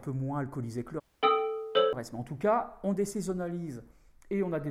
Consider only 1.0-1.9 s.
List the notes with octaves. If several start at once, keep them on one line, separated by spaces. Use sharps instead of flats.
A4 G5 D#6 E6
A4 C5 C#5 E6 F#7